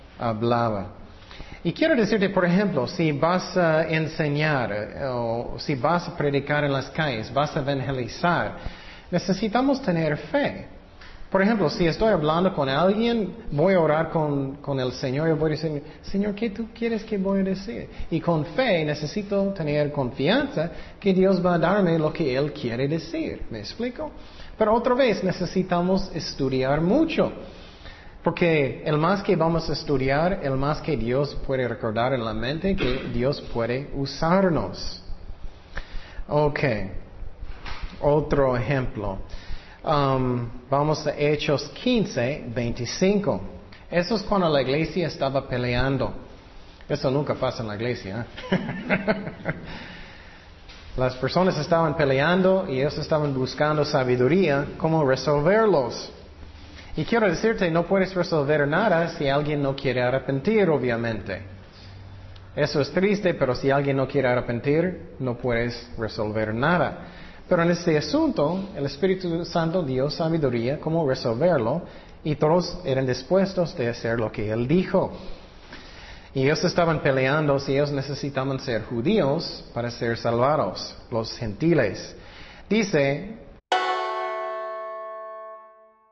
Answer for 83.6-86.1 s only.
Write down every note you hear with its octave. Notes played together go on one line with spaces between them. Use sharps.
A3 F#4 F#5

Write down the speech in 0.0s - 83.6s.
hablaba. Y quiero decirte, por ejemplo, si vas a enseñar eh, o si vas a predicar en las calles, vas a evangelizar, necesitamos tener fe. Por ejemplo, si estoy hablando con alguien, voy a orar con, con, el Señor y voy a decir, Señor, ¿qué tú quieres que voy a decir? Y con fe necesito tener confianza que Dios va a darme lo que Él quiere decir. ¿Me explico? Pero otra vez necesitamos estudiar mucho. Porque el más que vamos a estudiar, el más que Dios puede recordar en la mente, que Dios puede usarnos. Ok. Otro ejemplo. Um, vamos a Hechos 15, 25. Eso es cuando la iglesia estaba peleando. Eso nunca pasa en la iglesia. ¿eh? Las personas estaban peleando y ellos estaban buscando sabiduría, cómo resolverlos. Y quiero decirte, no puedes resolver nada si alguien no quiere arrepentir, obviamente. Eso es triste, pero si alguien no quiere arrepentir, no puedes resolver nada. Pero en este asunto, el Espíritu Santo dio sabiduría cómo resolverlo y todos eran dispuestos de hacer lo que Él dijo. Y ellos estaban peleando si ellos necesitaban ser judíos para ser salvados, los gentiles. Dice,